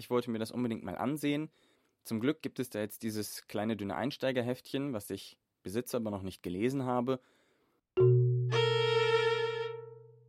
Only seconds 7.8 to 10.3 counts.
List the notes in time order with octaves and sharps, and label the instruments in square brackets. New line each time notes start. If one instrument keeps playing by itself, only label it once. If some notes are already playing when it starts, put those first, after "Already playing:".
[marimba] B2 F#4
[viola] A4 A#4